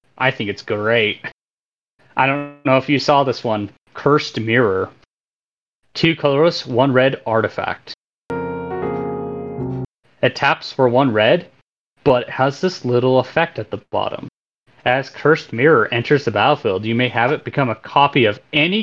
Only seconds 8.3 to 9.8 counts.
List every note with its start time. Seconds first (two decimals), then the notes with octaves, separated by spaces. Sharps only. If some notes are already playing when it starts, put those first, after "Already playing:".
Already playing: F2 C#3 F3 A#4
8.70 F#4
8.82 F2 C#3 F3 A#3 G#4
9.58 C2 C3 F#3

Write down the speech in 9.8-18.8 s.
It taps for one red, but it has this little effect at the bottom. As Cursed Mirror enters the battlefield, you may have it become a copy of any